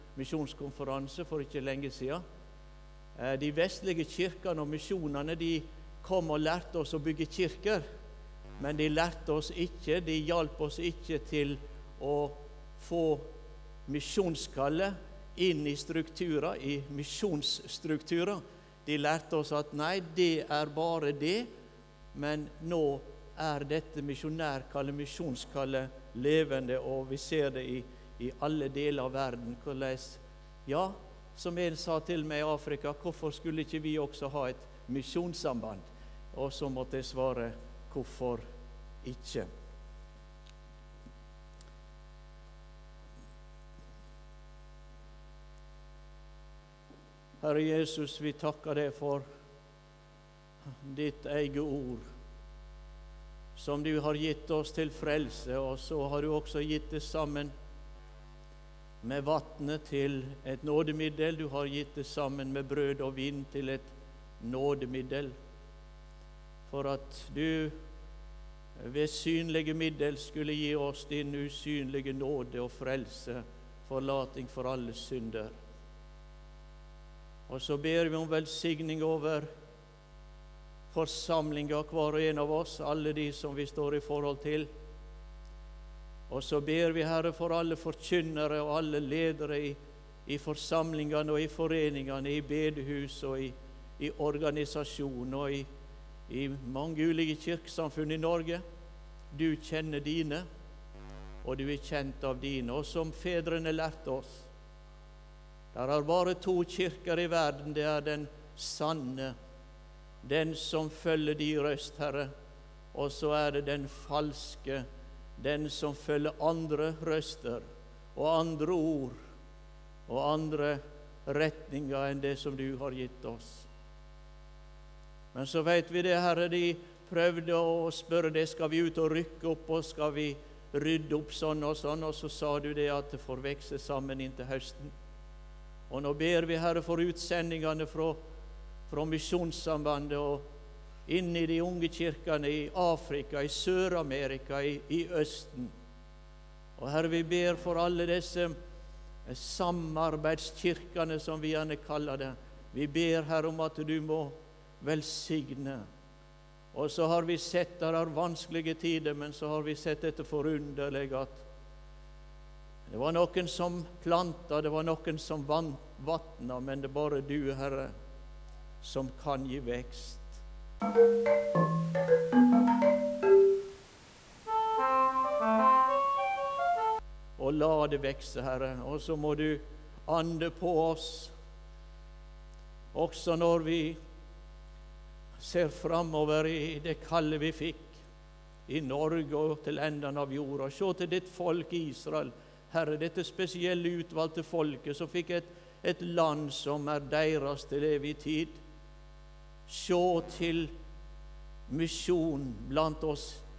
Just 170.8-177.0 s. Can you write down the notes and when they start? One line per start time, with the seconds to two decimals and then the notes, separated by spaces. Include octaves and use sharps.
170.82 G#3
170.95 A#4
171.26 D5
171.55 E3
171.95 C#5
172.08 B4
172.33 B3
172.53 G#3
172.67 A#5
172.82 D5
173.23 G4
174.47 A4
174.78 C4
175.10 C4
175.25 D5
175.40 A3
175.58 C4
175.88 C#5
176.18 G5
176.37 C#5
176.59 F5
176.77 A4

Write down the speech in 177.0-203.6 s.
Og la det vekse, Herre. Og så må du ande på oss, også når vi ser framover i det kallet vi fikk i Norge og til enden av jorda. Se til ditt folk Israel, Herre, dette spesielle utvalgte folket som fikk et, et land som er deres til evig tid se til misjon blant oss